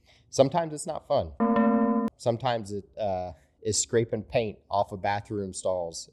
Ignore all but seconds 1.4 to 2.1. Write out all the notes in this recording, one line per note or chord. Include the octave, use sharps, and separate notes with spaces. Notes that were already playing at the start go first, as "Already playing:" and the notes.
Already playing: A3 A#3 C4
A3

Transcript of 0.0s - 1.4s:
sometimes it's not fun.